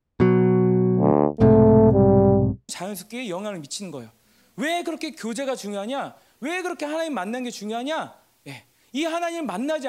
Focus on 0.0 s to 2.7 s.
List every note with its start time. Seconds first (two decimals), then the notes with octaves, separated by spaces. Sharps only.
0.20 B2 F#3
0.98 D2
1.40 B1 G#2 C3 A3
1.93 G3